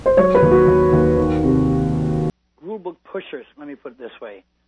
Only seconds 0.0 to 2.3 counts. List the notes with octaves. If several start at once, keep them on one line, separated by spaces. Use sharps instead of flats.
C5
F#3 C#5
B4
D#2
F#4
D#2
D#2
D#3
C3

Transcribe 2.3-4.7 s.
rule book pushers, let me put it this way,